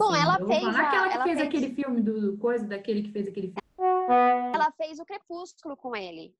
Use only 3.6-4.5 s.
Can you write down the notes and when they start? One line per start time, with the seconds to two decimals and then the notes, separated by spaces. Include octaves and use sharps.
3.80 F#4
4.09 B3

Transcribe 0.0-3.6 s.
Bom, assim. ela fez. A, aquela que fez, fez aquele filme do coisa, daquele que fez aquele filme.